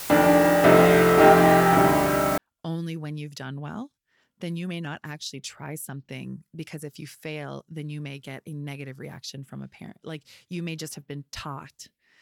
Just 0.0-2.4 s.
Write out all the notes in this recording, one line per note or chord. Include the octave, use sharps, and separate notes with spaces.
F1 F2 D#3 D4
C2 C3 F3 A3 D#4
F1 F2 C3 D#4 G4
D#4 G4
D2 C3 G3